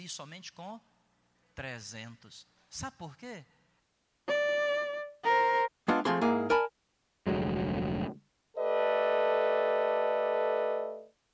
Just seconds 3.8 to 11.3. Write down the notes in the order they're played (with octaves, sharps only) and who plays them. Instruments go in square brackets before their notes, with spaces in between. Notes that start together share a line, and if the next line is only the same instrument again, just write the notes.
[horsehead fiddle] D5
A#4 C5
[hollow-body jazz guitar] G#3 B3 D4 F4
F3 A3 C4 G#4 C6
G#2 A#3 E4 G#4
A#4 D5 G#5 A5 B5
[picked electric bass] F1 D2 F#3 G#3
[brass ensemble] A3 G4 A4 B4 D5 D#5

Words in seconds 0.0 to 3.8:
ir somente com 300. Sabe por quê?